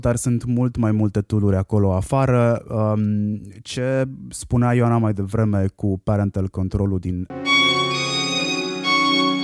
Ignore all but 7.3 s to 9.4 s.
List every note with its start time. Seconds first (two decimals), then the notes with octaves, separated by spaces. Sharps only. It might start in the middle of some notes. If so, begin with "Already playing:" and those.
Already playing: F2 C#3 F3 C4 F#4
7.46 C#6
7.92 D#6
8.38 D#3 F#3 C#4 F#4
8.84 C#6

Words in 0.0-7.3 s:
dar sunt mult mai multe tooluri acolo afară. Um, ce spunea Ioana mai devreme cu parental controlul din